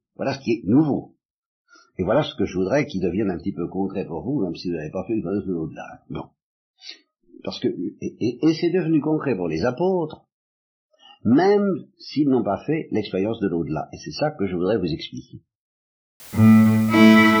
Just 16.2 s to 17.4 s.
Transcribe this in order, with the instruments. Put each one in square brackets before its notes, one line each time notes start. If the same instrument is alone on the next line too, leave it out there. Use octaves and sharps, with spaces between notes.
[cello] A2 A3
A3 E4